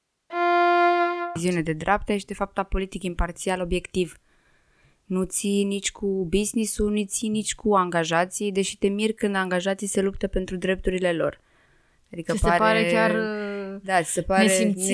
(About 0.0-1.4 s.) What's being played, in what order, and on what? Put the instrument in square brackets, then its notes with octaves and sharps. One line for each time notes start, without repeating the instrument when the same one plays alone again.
[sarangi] F4